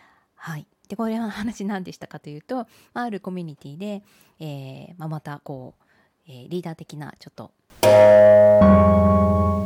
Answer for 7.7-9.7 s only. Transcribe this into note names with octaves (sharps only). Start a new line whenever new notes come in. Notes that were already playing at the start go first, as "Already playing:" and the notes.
G#2
F2 G3 C#6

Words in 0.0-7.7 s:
はい。で、これは話何でしたかというと、あるコミュニティで、えーまあ、またこう、えー、リーダー的なちょっと、